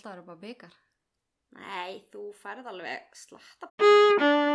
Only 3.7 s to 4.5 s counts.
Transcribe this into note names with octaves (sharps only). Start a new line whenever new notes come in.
G#4
D4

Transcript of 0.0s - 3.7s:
að það eru bara byggar Nei, þú færð alveg slatta